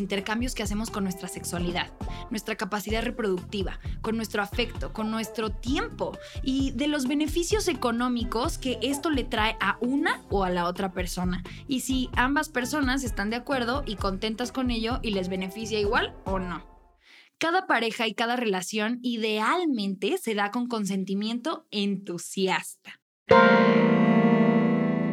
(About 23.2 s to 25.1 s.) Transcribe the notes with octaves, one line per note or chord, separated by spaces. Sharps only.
E2 G3 A3 A#3 A#4 C5 F5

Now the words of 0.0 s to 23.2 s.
intercambios que hacemos con nuestra sexualidad, nuestra capacidad reproductiva, con nuestro afecto, con nuestro tiempo y de los beneficios económicos que esto le trae a una o a la otra persona. Y si ambas personas están de acuerdo y contentas con ello y les beneficia igual o no. Cada pareja y cada relación idealmente se da con consentimiento entusiasta,